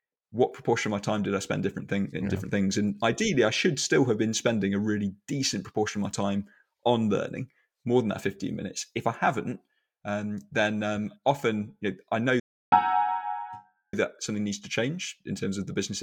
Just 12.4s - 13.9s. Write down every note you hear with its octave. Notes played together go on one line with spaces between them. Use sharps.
F#5 G#5 A#5 E6 G6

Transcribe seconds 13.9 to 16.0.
that something needs to change in terms of the business